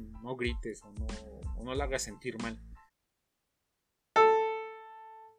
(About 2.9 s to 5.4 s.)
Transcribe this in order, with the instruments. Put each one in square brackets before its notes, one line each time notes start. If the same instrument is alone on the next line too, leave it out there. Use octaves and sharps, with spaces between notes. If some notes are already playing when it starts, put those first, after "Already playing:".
[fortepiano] A4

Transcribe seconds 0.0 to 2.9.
No, grites o no, o no la hagas sentir mal,